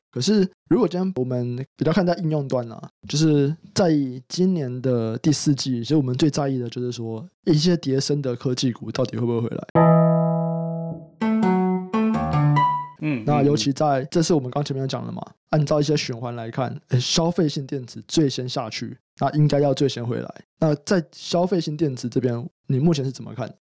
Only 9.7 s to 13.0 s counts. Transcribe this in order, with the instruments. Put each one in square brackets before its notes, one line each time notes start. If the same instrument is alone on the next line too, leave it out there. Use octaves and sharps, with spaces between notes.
[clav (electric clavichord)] E3 E4 D#5 A5
[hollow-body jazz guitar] A3
F#3
A3
D#2
D3
B5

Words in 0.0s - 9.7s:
可是如果今天我们比较看在应用端啊，就是在今年的第四季，其实我们最在意的就是说一些叠升的科技股到底会不会回来。